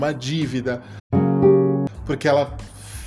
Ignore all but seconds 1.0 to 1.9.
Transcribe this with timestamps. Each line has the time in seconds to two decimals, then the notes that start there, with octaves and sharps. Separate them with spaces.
1.13 C#3 F#3 A#3
1.42 G4